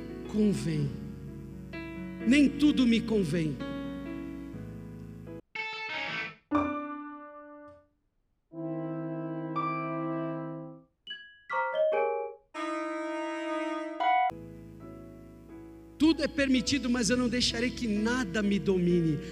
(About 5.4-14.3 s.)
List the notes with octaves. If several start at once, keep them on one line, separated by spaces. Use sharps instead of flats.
A4
A4
C#4 D#4
E3 A3
D4 D6
D#3 C4 E4
D6
G#6 F#7
C5 A#5 C#6 D6 F6 B6
C#5 D#5 G7
G4 G#4 A#4 C#5 G#5 D7
D#4 E4
F5 F#5 B5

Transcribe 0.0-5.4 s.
convém. Nem tudo me convém.